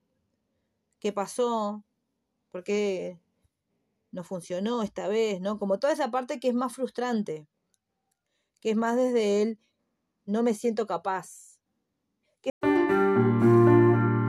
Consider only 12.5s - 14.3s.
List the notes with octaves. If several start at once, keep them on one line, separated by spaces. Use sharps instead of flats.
D4 G4
F4
G3 G4
A#2
A#2 F4
D4
G3